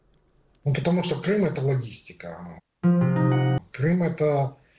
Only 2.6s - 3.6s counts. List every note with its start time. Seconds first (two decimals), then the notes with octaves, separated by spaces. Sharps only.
2.83 F3
3.01 C3
3.16 D#4
3.31 F#5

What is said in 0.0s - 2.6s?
Ну, потому что Крым– это логистика.